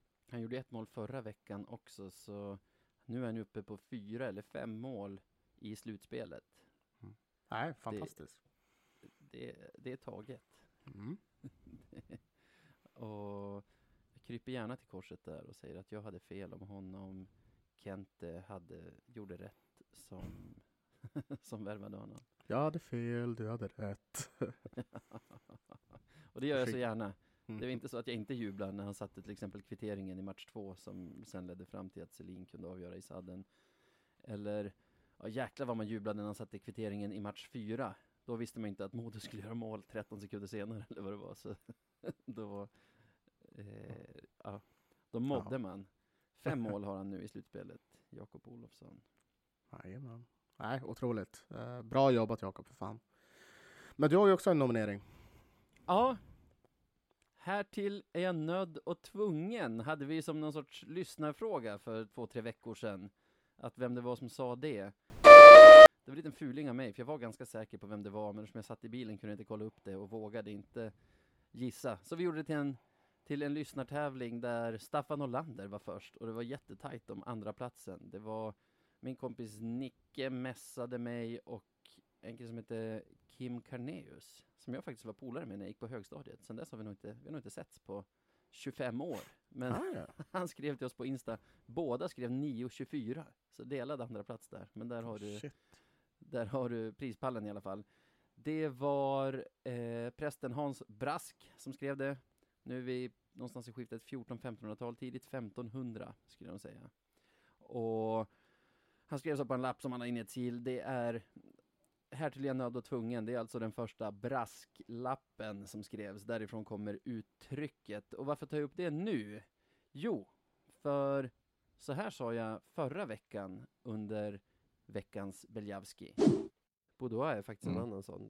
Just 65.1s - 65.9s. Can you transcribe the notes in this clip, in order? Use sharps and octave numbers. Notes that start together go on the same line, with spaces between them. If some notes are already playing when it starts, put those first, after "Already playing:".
D5
D#5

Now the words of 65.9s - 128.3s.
Det var en liten fuling av mig, för jag var ganska säker på vem det var, men eftersom jag satt i bilen kunde jag inte kolla upp det och vågade inte gissa. Så vi gjorde det till en, till en lyssnartävling där Staffan Olander var först, och det var jättetajt om andra platsen. Det var min kompis Nicke messade mig och en kille som heter Kim Carneus, som jag faktiskt var polare med när jag gick på högstadiet. Sen dess har vi nog inte, vi har nog inte setts på 25 år. Men Ah, ja. han skrev till oss på Insta, båda skrev 9.24, så delad andra plats där. Men där har du, Shit där har du prispallen i alla fall. Det var eh, prästen Hans Brask som skrev det. Nu är vi någonstans i skiftet 14-1500-tal, tidigt 1500 skulle jag säga. Och han skrev så på en lapp som han har inne i ett sil. Det är Härtill är jag och tvungen. Det är alltså den första brasklappen som skrevs. Därifrån kommer uttrycket. Och varför tar jag upp det nu? Jo, för så här sa jag förra veckan under veckans Beljavski. Boudoir är faktiskt en Mm. annan sån.